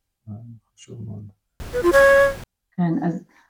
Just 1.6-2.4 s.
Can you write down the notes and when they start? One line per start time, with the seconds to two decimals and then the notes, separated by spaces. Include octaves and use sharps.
1.74 B4
1.83 F4
1.93 C#5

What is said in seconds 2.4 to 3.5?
כן, אז,